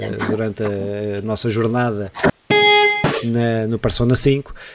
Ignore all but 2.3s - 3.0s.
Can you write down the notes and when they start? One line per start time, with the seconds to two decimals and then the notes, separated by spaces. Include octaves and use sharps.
2.51 G#4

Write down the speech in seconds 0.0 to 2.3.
durante a nossa jornada